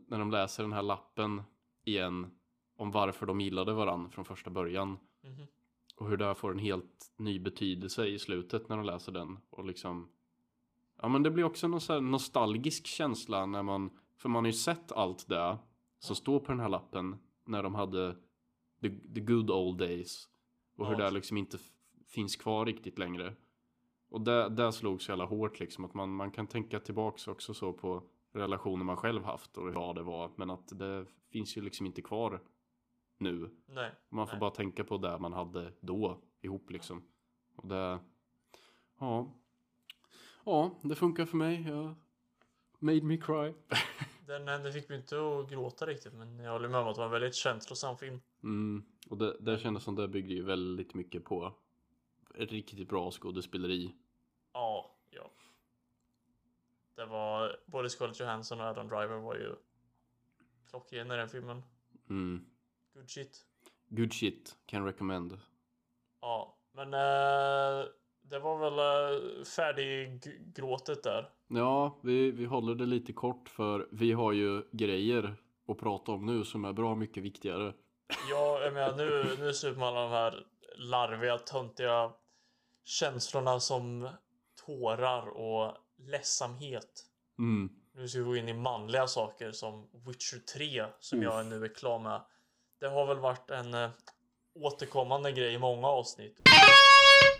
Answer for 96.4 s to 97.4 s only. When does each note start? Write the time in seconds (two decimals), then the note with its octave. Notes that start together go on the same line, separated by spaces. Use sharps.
96.47 C5
96.52 D#4
96.57 G5
96.63 G#4
96.68 C#5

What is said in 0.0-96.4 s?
när de läser den här lappen igen om varför de gillade varann från första början. Mhm. och hur det här får en helt ny betydelse i slutet när de läser den. Och liksom Ja men det blir också någon så här nostalgisk känsla när man För man har ju sett allt det Som står på den här lappen När de hade The, the good old days Och hur Ja. det liksom inte finns kvar riktigt längre Och det, det slog så jävla hårt liksom att man, man kan tänka tillbaks också så på Relationer man själv haft och vad det var Men att det finns ju liksom inte kvar Nu Nej. man får Nej. bara tänka på det man hade då ihop liksom. Och det... Ja. Ja, det funkar för mig. Jag made me cry. Den, den fick mig inte att gråta riktigt, men jag håller med om att det var en väldigt känslosam film. Mm. Och det, det kändes som det byggde ju väldigt mycket på ett riktigt bra skådespeleri. Ja, ja. Det var både Scarlett Johansson och Adam Driver var ju klockrena i den filmen. Mm. Good shit. Good shit, can recommend. Ja, men eh, det var väl eh, färdiggråtet där. Ja, vi, vi håller det lite kort för vi har ju grejer att prata om nu som är bra mycket viktigare. Ja, jag menar nu, nu slut med alla de här larviga, töntiga känslorna som tårar och ledsamhet. Mm. Nu ska vi gå in i manliga saker som Witcher 3 som jag nu är klar med. Det har väl varit en eh, återkommande grej i många avsnitt